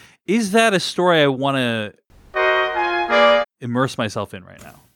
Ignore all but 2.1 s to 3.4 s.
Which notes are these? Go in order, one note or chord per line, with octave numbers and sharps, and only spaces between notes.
F#4 A#4 C5 D#5
F4 G#5
A#3 G#4 B4 D5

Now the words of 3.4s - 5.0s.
immerse myself in right now?